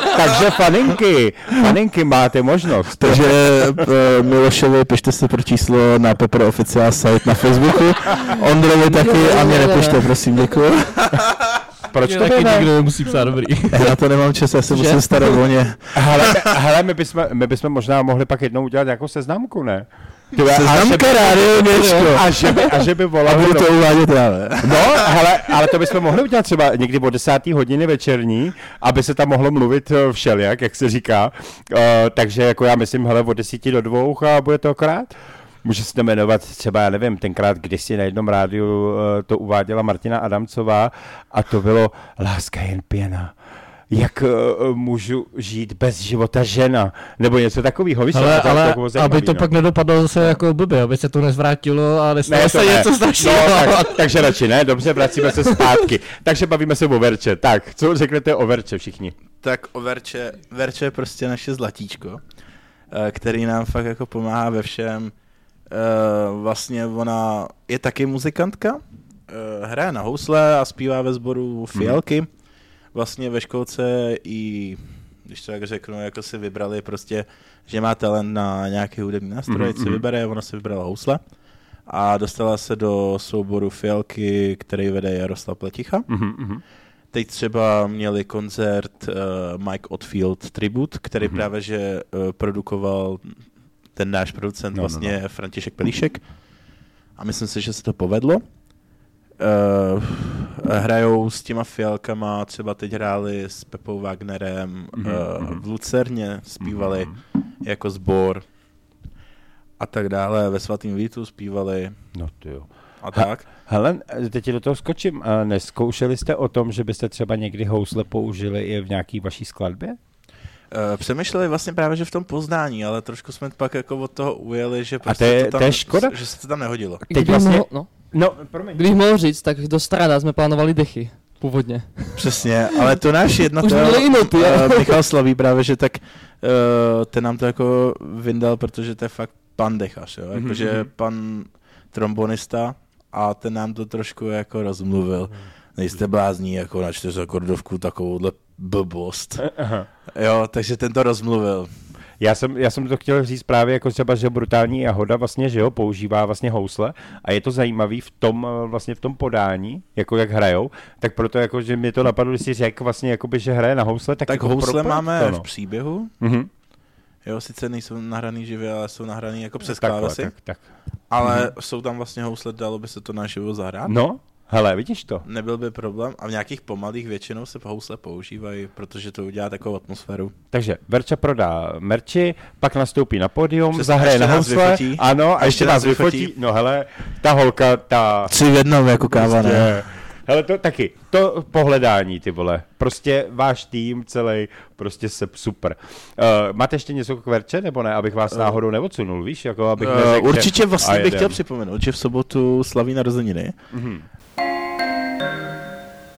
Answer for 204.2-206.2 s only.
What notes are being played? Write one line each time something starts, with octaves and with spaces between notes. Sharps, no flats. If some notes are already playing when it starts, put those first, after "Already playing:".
C#4 F4 F5
C4 D#4 F5
D#3 G3 C#5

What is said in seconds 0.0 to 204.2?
takže faninky, faninky máte možnost. Takže uh, Milošovi pište si pro číslo na Pepper Official site na Facebooku. Ondrovi taky a mě nepište, prosím, děkuji. Proč to taky ne? nikdo nemusí psát dobrý. Já to nemám čas, já se Že? musím starat o ně. Hele, hele my, bychom, my bychom možná mohli pak jednou udělat nějakou seznamku, ne? A Seznamka by- rádio, Gečko. A že by, a že by A volali budu do- to uvádět já? No, hele, ale to bychom mohli udělat třeba někdy o 10. hodiny večerní, aby se tam mohlo mluvit eh, všelijak, jak se říká. Uh, takže jako já myslím, hele, od 10 do dvou a bude to akorát. Může se to jmenovat třeba, já nevím, tenkrát kdysi na jednom rádiu uh, to uváděla Martina Adamcová a to bylo Láska jen pěna. Jak uh, můžu žít bez života žena? Nebo něco takového? Ale, ale aby to no. pak nedopadlo zase jako blbě, aby se to nezvrátilo a nestalo Ne, se ne. něco strašného. No, tak, takže radši ne, dobře, vracíme se zpátky. Takže bavíme se o Verče. Tak, co řeknete o Verče všichni? Tak o Verče, Verče je prostě naše zlatíčko, eh, který nám fakt jako pomáhá ve všem. Eh, Vlastně ona je taky muzikantka, eh, hraje na housle a zpívá ve sboru Fialky. Vlastně ve školce i když to tak řeknu, jako si vybrali prostě, že má talent na nějaký hudební nástroj, Mhm, mm-hmm. si mhm. vybere, ona si vybrala housle a dostala se do souboru Fialky, který vede Jaroslav Pleticha. Mhm, Teď třeba měli koncert uh, Mike Oldfield Tribute, který Mhm. mm-hmm. právě že uh, produkoval ten náš producent No, no, no, vlastně no. František Pelíšek. A myslím si, že se to povedlo. Uh, hrajou s těma fialkama, třeba teď hráli s Pepou Wagnerem, mhm. v Lucerně zpívali Mhm. jako sbor a tak dále, ve svatým Vítu zpívali No to jo. a tak. Hele, teď ti do toho skočím. A Neskoušeli jste o tom, že byste třeba někdy housle použili i v nějaký vaší skladbě? Přemýšleli vlastně právě, že v tom poznání, ale trošku jsme pak jako od toho ujeli, že prostě to je- to, tam, to je škoda. že se to tam nehodilo. Teď vlastně- mohl, no, No, promiň. kdybych mohl říct, tak do Strada jsme plánovali dechy. Původně. Přesně, ale to náš Už jednatel, noty, eh, ale- Michal Slaví právě, že tak uh, ten nám to jako vyndal, protože to je fakt pan dechař, jo, Mhm, jakože mhm. pan trombonista a ten nám to trošku jako rozmluvil. Nejste blázní jako na čtyřakordovku takovouhle blbost. Aha. Jo, takže ten to rozmluvil. Já jsem, já jsem to chtěl říct právě jako třeba, že brutální jahoda vlastně, že jo, používá vlastně housle a je to zajímavý v tom, eh, vlastně v tom podání, jako jak hrajou, tak proto jako, že mi to napadlo, když si řekl vlastně, jakoby, že hraje na housle, tak, Tak jako housle máme to, no. v příběhu, Mhm. Jo, sice nejsou nahraný živě, ale jsou nahraný jako přes Takhle, klávesy, tak, tak. ale Mhm. jsou tam vlastně housle, dalo by se to naživo zahrát. No, hele, vidíš to? Nebyl by problém a v nějakých pomalých většinou se housle používají, protože to udělá takovou atmosféru. Takže Verča prodá merči, pak nastoupí na pódium, Přesně, zahraje na nás housle, vyfotí. ano, a ještě nás vyfotí. vyfotí. No hele, ta holka, ta... Tři v jednom jako káva, ne? Prostě, hele, to taky, to pohledání, ty vole. Prostě váš tým celý, prostě se super. Uh, máte ještě něco k Verče, nebo ne, abych vás Eh, náhodou neodsunul, víš, jako abych Uh, neřekl, určitě vlastně bych chtěl připomenout, že v sobotu slaví narozeniny, Mhm.